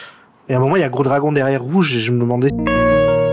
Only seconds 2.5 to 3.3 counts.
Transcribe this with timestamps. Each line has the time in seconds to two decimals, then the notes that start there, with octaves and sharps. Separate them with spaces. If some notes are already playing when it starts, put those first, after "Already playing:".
Already playing: A#1 A#3
2.59 D#4
2.67 C#5
2.76 A#2
2.92 D#3
3.08 A#4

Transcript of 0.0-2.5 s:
Et à un moment, il y a Gros Dragon derrière rouge, et je me demandais